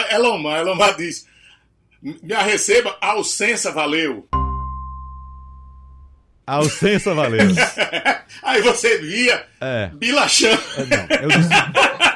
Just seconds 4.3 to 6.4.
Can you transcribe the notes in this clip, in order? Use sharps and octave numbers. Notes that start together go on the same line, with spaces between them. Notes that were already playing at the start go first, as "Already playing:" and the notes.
C2 C6